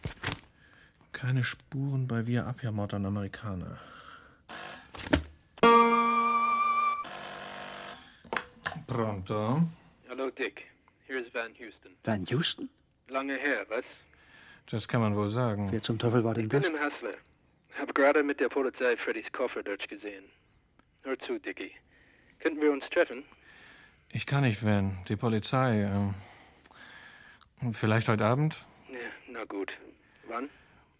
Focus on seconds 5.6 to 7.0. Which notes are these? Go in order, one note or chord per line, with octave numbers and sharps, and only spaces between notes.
A#3 D6